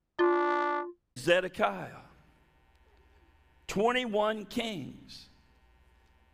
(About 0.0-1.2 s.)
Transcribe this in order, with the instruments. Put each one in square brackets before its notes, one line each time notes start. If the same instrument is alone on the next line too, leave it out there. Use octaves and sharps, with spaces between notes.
[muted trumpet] D4 [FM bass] F4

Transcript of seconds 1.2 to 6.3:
Zedekiah. 21 kings.